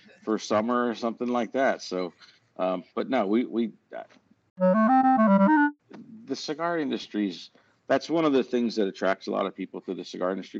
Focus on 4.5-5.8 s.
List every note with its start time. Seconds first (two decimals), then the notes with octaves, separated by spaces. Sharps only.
4.60 F#3
4.74 A3
4.88 C4
5.03 C4
5.18 A3
5.28 G3
5.38 G3
5.48 D#4
5.57 D4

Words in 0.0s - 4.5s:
for summer or something like that. So, um, but no, we we uh,